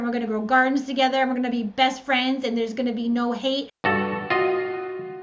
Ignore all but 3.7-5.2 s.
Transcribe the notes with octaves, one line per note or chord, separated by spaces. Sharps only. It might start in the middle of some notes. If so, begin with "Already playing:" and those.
G2 F#4 A4
F4 F#4 D#5